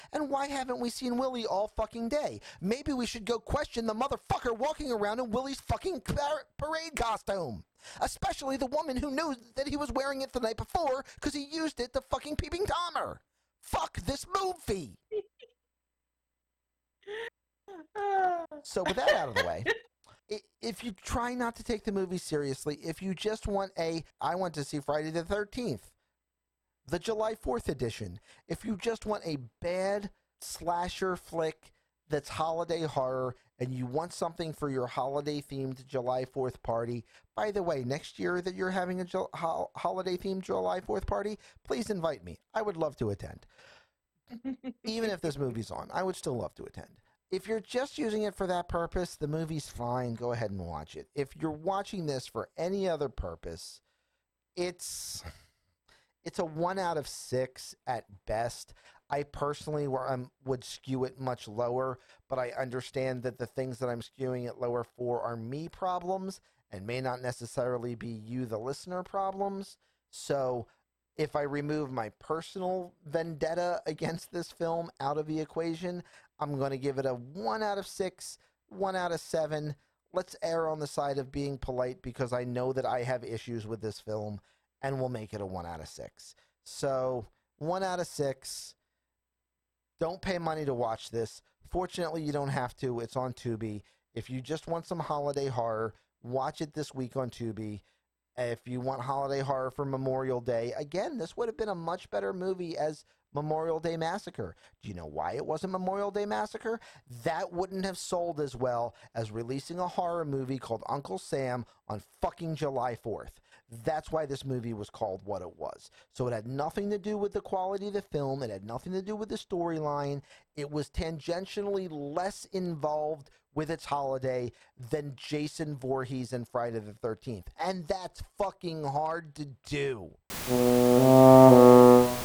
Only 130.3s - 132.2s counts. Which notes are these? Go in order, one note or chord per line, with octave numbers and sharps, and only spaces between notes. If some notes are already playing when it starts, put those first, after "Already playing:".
B2
C3
B2